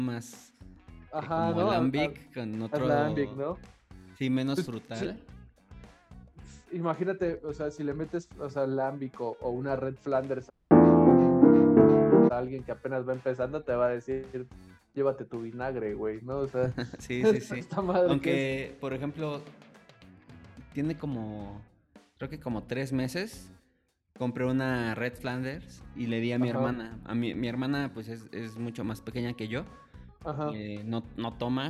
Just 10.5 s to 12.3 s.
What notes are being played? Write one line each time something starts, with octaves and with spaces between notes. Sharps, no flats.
E2 E3 A3 D4 F4
C3 F3 C4
G2 E3 A#3
D2 D3 A3 E4
E3 G3 A#3